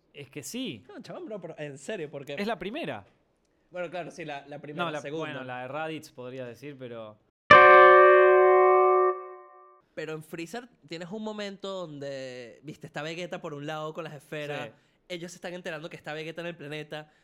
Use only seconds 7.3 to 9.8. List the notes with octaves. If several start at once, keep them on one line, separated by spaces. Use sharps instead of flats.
F#4 C5 D5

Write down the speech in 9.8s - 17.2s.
Pero en Freezer tienes un momento donde, viste, está Vegeta por un lado con las esferas. Sí. Ellos se están enterando que está Vegeta en el planeta.